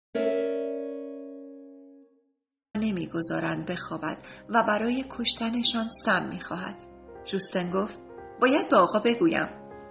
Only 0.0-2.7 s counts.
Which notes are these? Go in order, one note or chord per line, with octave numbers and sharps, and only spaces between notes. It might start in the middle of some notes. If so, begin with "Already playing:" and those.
C#4 A#4 D5 E5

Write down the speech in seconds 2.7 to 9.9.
نمی‌گذارند بخوابد و برای کشتنشان سم می‌خواهد. جوستن گفت باید به آقا بگویم.